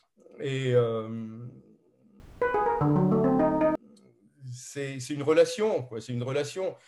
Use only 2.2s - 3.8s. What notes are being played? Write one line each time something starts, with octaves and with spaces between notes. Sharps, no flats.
B4
G#4
A#4
D3
F#3
A3
C4
D#4
D#4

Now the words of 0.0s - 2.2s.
Et euh,